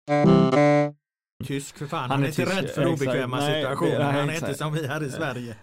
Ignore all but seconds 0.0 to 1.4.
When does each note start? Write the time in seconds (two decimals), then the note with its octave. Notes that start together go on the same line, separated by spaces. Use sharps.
0.09 D3
0.24 C3 E3 G3
0.52 C3
0.55 D3